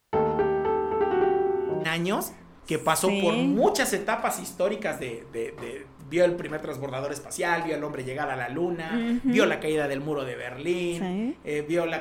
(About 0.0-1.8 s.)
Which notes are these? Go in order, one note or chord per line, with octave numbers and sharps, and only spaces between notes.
D#2 D#3 A3 A4
G4
A4
A4
G4
F#4
G4
D#3 F#3